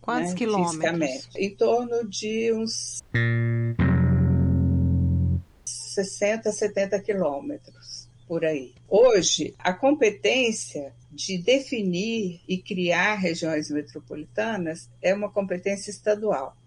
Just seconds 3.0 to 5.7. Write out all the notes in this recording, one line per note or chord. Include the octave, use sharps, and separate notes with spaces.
A#2
F2 C3 F#3